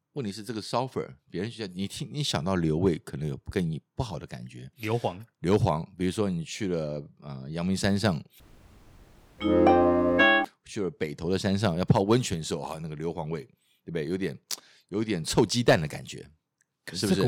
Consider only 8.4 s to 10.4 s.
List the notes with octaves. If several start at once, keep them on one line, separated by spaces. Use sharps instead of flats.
F2 G#3 D#4 E4
D4 C5 D#5 G5 C6
G#3 D4 E4 C#5 G5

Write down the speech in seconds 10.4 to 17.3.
去了北头的山上要泡温泉的时候啊，那个硫磺味，对不对？有点有点臭鸡蛋的感觉，可是这个？